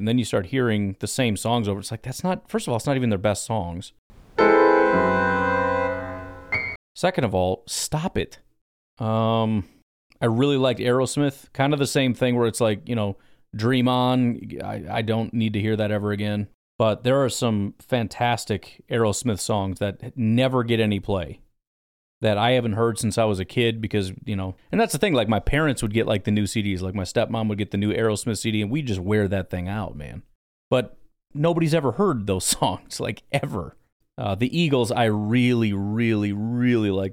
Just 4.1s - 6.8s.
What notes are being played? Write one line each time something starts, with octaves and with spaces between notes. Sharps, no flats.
G#3 C4 E4 A4 B4 C5
F#2
C7 C#7